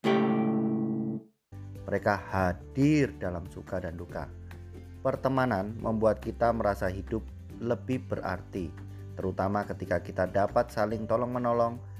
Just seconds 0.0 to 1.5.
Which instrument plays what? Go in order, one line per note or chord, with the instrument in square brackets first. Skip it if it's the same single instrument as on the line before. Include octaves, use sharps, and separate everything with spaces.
[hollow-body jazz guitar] C#2 A2 A3 G4